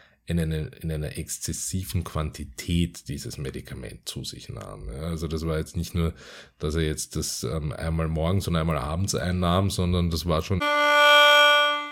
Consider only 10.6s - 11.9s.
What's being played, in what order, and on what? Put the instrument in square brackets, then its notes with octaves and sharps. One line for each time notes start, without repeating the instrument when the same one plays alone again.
[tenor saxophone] D4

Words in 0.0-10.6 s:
in, eine, in einer exzessiven Quantität dieses Medikament zu sich nahm. Ja, also das war jetzt nicht nur, dass er jetzt das ähm, einmal morgens und einmal abends einnahm, sondern das war schon